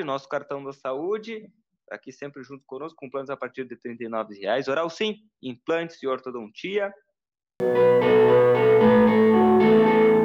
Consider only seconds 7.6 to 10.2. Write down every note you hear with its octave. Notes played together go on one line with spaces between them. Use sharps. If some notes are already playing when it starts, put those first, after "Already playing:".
Already playing: B2 F#3 B3
B4
B2 B3 A4
B4
A4
A2 A3 B4
A4
F#4
E2 E3 A3 A4
A4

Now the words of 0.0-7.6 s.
nosso cartão da saúde, aqui sempre junto conosco, com planos a partir de R$ reais. Oral Sim, implantes e ortodontia.